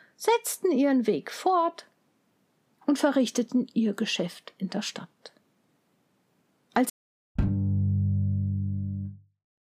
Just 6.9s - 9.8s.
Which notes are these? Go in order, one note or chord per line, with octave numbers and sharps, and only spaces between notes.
G2 D3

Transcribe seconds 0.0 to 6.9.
setzten ihren Weg fort und verrichteten ihr Geschäft in der Stadt. Als